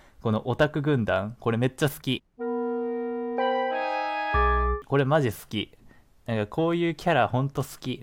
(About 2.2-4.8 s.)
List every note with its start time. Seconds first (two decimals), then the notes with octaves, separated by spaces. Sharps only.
2.40 B3 A#4
3.38 C5 G5 B5
3.70 D#4 E5 G#5
4.34 B1 G#4 D6 A6